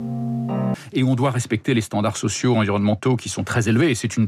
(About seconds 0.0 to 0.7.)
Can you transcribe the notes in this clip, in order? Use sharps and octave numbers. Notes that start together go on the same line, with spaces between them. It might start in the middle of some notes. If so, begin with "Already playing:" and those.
Already playing: C3 A#3
C3 D#3 G3 A#5